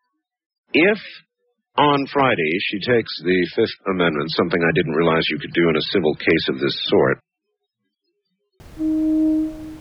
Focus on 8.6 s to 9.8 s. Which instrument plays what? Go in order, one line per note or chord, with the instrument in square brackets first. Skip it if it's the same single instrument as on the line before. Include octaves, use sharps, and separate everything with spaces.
[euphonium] D#4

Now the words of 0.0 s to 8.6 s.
If on Friday she takes the Fifth Amendment, something I didn't realize you could do in a civil case of this sort,